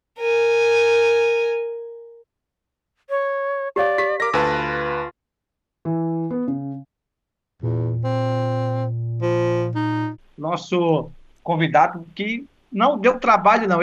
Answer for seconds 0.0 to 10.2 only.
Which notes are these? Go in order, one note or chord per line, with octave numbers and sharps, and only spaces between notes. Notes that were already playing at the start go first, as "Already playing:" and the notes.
A#4 G#5
C#5
G4 C#5 D5 F5
G4 B6
A#4 D5 D6 A#6
D2 F4 B4 G#5 A5 E6
E3
B3
C#3
E2 A#2
C4
F3
D#4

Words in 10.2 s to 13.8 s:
nosso convidado que não deu trabalho, não.